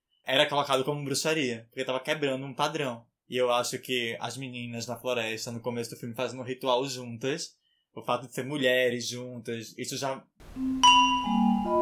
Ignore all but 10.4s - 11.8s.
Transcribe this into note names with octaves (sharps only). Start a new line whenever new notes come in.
C4
B5 F7
G3 A#3 G#5
F4 D#5 B5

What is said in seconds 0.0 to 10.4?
Era colocado como bruxaria, porque estava quebrando um padrão. E eu acho que as meninas na floresta, no começo do filme, fazendo um ritual juntas, o fato de ser mulheres juntas, isso já